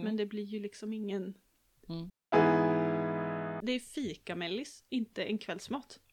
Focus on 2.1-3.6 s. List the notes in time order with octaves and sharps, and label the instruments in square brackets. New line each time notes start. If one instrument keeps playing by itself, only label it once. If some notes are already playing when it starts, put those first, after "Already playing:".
[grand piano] G#2 E3 B3 E4 G#4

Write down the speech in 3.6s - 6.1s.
Det är fikamellis, inte en kvällsmat.